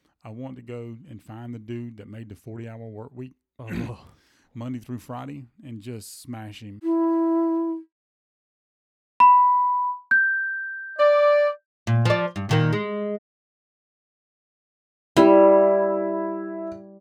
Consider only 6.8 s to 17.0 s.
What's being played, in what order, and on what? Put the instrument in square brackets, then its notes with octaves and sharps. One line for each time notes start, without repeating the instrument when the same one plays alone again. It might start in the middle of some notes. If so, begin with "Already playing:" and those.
[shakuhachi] E4
[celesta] B5
G6
[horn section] D5
[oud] A#2
F3 D5
G2
A#2 D#3 A#3
G#3
[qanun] G3 [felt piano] E4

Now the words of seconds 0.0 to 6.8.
I want to go and find the dude that made the 40 hour work week Oh. Monday through Friday and just smash him.